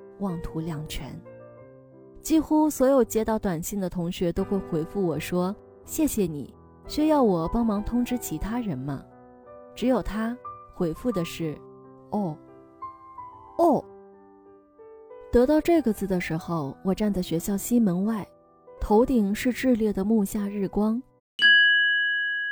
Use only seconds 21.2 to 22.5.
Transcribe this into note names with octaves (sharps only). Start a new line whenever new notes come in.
G#6 F#7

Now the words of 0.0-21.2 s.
妄图两全。几乎所有接到短信的同学都会回复我说：“谢谢你，需要我帮忙通知其他人吗？”只有他回复的是：“哦，哦。”得到这个字的时候，我站在学校西门外，头顶是炽烈的木下日光，